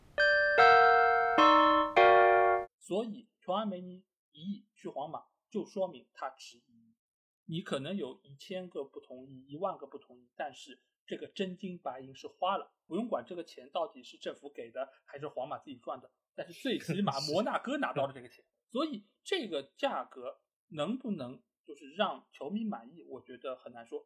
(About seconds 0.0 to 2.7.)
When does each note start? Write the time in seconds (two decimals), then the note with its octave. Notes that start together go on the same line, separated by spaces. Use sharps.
0.18 D5 G6
0.58 A#4 F5 F#5 E6 G6
1.38 D#4 D5 C6 C#6 E6
1.96 F#4 A#4 D5 F5 G5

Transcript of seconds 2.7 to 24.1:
所以琼安梅尼一亿去皇马，就说明它值一亿。你可能有一千个不同意，一万个不同意，但是这个真金白银是花了，不用管这个钱到底是政府给的还是皇马自己赚的，但是最起码 摩纳哥拿到了这个钱，所以这个价格能不能就是让球迷满意，我觉得很难说。